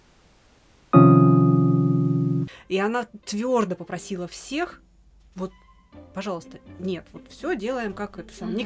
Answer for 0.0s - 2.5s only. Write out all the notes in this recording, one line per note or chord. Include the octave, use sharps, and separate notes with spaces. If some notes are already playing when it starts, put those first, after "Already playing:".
C3 D#3 F3 C#4 F4 D#6